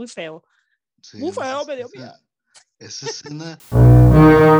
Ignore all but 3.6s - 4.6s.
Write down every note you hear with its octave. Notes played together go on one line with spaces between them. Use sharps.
B1
D#3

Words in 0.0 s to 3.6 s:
muy feo. muy feo, me dio miedo. Esa escena.